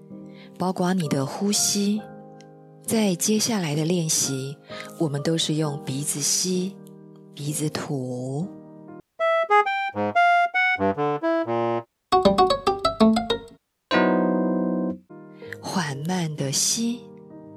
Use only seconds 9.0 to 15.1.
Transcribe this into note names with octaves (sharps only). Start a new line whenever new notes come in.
E5
G#4
G5
G#2
F5
F#5
G2
D3
E4
A#2
F#4
G3
F#4
C#5
G4
E5
A3
F5
A#4
F#3 B3 D#4 E4 C5